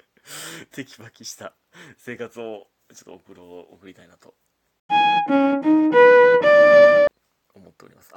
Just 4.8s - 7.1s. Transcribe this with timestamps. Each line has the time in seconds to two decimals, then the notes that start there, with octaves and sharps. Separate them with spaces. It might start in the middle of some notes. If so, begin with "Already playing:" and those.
4.91 G#5
5.29 C#4
5.64 D#4
5.93 B4
6.43 D5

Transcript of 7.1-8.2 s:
思っております。